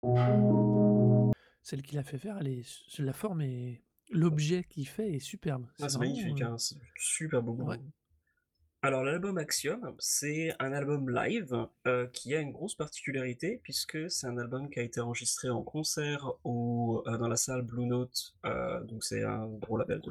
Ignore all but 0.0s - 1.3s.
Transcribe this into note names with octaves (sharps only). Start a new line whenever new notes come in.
B2
G#3
D#4
G#3
B2